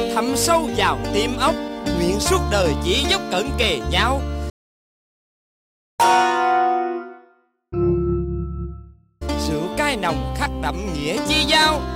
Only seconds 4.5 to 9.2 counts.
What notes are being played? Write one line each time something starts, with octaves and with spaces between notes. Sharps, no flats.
B3 F4 F#4 A#5
C#2 G#2 E3 F3 F4 E6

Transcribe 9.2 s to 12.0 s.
Rượu cay nồng khắc đậm nghĩa chi giao.